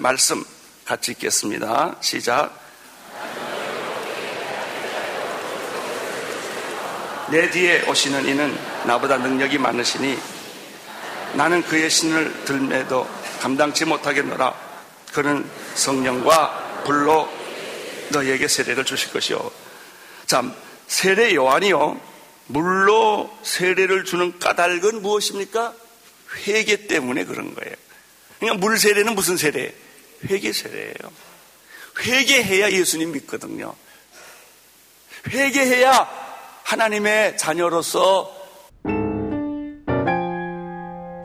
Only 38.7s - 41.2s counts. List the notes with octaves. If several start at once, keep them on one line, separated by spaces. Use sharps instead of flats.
D1 G#2 A4 E7
D4
F#1 B2 C#4 A#4 D5
F3 C5 G5 G#5 G#6 D7